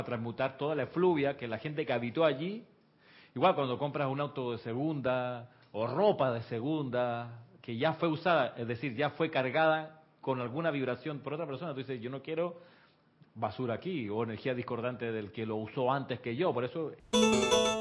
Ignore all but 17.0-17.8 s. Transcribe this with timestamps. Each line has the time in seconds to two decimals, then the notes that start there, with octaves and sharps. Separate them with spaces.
17.13 A3 B4
17.22 A4
17.32 B2 G4
17.42 A4
17.51 A3 B4
17.65 A4